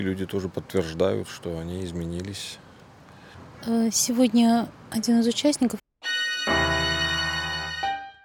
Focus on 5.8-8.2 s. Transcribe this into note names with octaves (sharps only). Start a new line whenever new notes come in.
D#6 F#6 A#6
D#2 C3 E3
G5